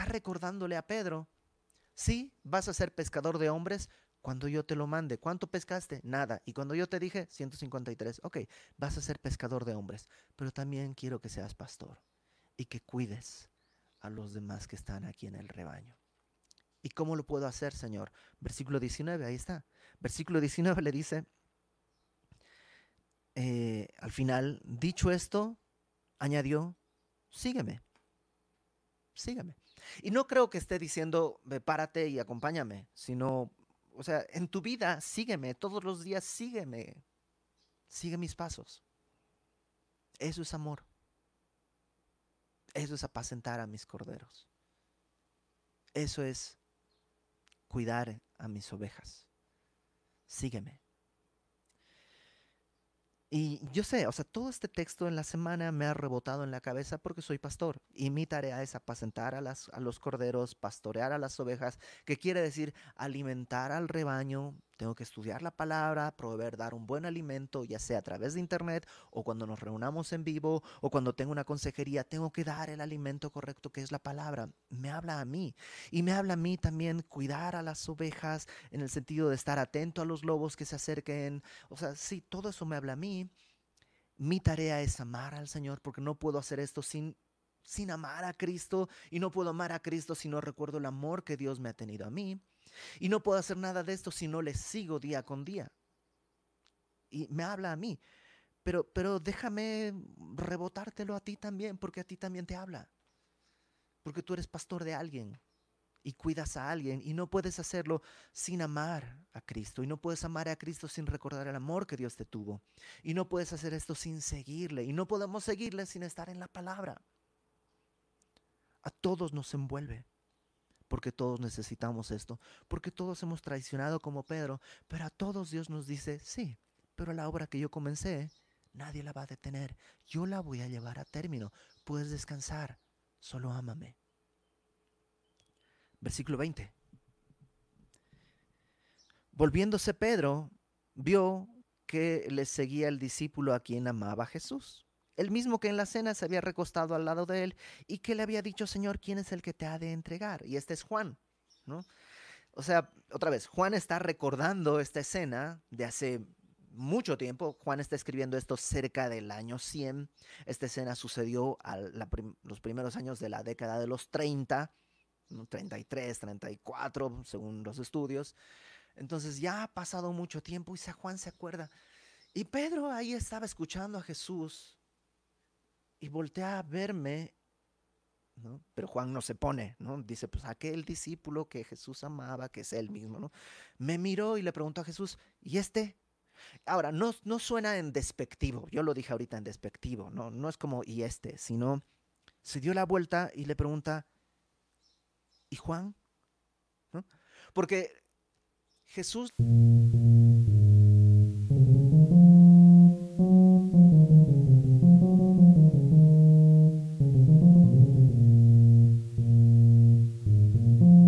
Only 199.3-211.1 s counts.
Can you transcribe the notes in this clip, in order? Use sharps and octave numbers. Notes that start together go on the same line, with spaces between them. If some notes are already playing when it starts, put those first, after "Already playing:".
A#2
A#2
G#2
C#3
C3
C3
C#3
D#3
F3
F#3
F3
D#3
D#3
C#3
C3
C3
F3
F#3
F#3
F3
D#3
C#3
D#3
C#3
C3
D#3
F3
F3
A#2
C3
C#3
C3
A#2
A#2
G#2
A#2
F3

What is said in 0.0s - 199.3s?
recordándole a Pedro, sí, vas a ser pescador de hombres, cuando yo te lo mande. ¿Cuánto pescaste? Nada. Y cuando yo te dije 153, ok, vas a ser pescador de hombres, pero también quiero que seas pastor y que cuides a los demás que están aquí en el rebaño. ¿Y cómo lo puedo hacer, Señor? Versículo 19, ahí está. Versículo 19 le dice, eh, al final, dicho esto, añadió, sígueme, sígueme. Y no creo que esté diciendo, párate y acompáñame, sino o sea, en tu vida sígueme, todos los días sígueme, sigue mis pasos. Eso es amor. Eso es apacentar a mis corderos. Eso es cuidar a mis ovejas. Sígueme. Y yo sé, o sea, todo este texto en la semana me ha rebotado en la cabeza porque soy pastor y mi tarea es apacentar a, las, a los corderos, pastorear a las ovejas, que quiere decir alimentar al rebaño, tengo que estudiar la palabra, proveer, dar un buen alimento, ya sea a través de internet o cuando nos reunamos en vivo o cuando tengo una consejería, tengo que dar el alimento correcto que es la palabra. Me habla a mí y me habla a mí también cuidar a las ovejas en el sentido de estar atento a los lobos que se acerquen. O sea, sí, todo eso me habla a mí. Mi tarea es amar al Señor porque no puedo hacer esto sin sin amar a Cristo y no puedo amar a Cristo si no recuerdo el amor que Dios me ha tenido a mí. Y no puedo hacer nada de esto si no le sigo día con día. Y me habla a mí. Pero, pero déjame rebotártelo a ti también, porque a ti también te habla. Porque tú eres pastor de alguien y cuidas a alguien y no puedes hacerlo sin amar a Cristo y no puedes amar a Cristo sin recordar el amor que Dios te tuvo y no puedes hacer esto sin seguirle y no podemos seguirle sin estar en la palabra. A todos nos envuelve porque todos necesitamos esto, porque todos hemos traicionado como Pedro, pero a todos Dios nos dice, sí, pero la obra que yo comencé, nadie la va a detener, yo la voy a llevar a término, puedes descansar, solo ámame. Versículo 20. Volviéndose Pedro, vio que le seguía el discípulo a quien amaba Jesús el mismo que en la cena se había recostado al lado de él y que le había dicho, Señor, ¿quién es el que te ha de entregar? Y este es Juan, ¿no? O sea, otra vez, Juan está recordando esta escena de hace mucho tiempo. Juan está escribiendo esto cerca del año 100. Esta escena sucedió a los primeros años de la década de los 30, 33, 34, según los estudios. Entonces ya ha pasado mucho tiempo y Juan se acuerda. Y Pedro ahí estaba escuchando a Jesús y voltea a verme, ¿no? Pero Juan no se pone, ¿no? Dice, pues aquel discípulo que Jesús amaba, que es él mismo, ¿no? Me miró y le preguntó a Jesús, ¿y este? Ahora, no, no suena en despectivo, yo lo dije ahorita en despectivo, ¿no? No es como, ¿y este? Sino, se dio la vuelta y le pregunta, ¿y Juan? ¿No? Porque Jesús